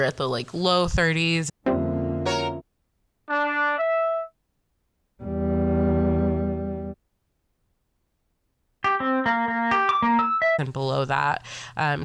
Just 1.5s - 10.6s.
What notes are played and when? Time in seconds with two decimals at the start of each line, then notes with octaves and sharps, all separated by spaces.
1.66 F2 D3 G3 A#3 C4 C#4 F4 E5
2.26 F#4 A#4 C#5
3.30 D4
3.79 E5
5.23 E2 G3
8.84 G4
9.00 C4
9.26 A#3
9.48 A#3
9.71 G4
9.89 D6
10.02 A#3
10.19 E6
10.42 E5